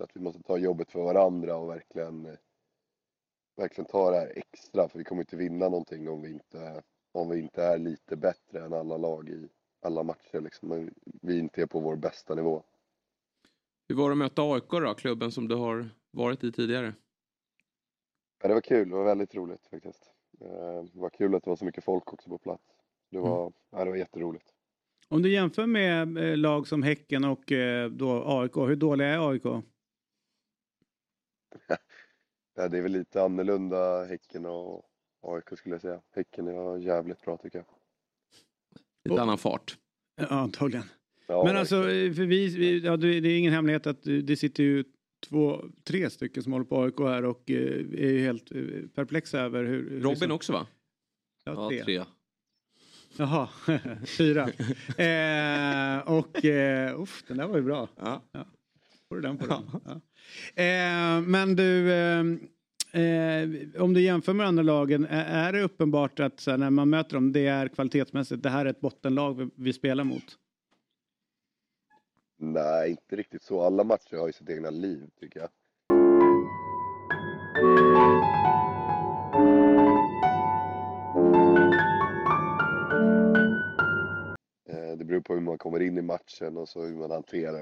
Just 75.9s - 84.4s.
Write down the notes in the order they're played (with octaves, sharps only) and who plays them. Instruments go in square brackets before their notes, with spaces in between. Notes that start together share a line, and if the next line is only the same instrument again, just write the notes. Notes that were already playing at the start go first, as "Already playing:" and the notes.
Already playing: [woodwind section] A2 G#3 C#4 F4 [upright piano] C#6
[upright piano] B5
G#6
[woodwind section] D3 F3 B3 F#4 [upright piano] A6
[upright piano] G#6
A5
B5
G#5
G#5
F#5
G#5
[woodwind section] C#3 G#3 D4 [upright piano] A5
[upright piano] A5
B5
A5
F#5
[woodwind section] F2 F3 G#3 C#4 F4
[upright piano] A5
F#6
A6
G#6
C#6
C#6
D6
F6
[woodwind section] D3 F#3 A3 D4 [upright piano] F#6
[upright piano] F#6
F6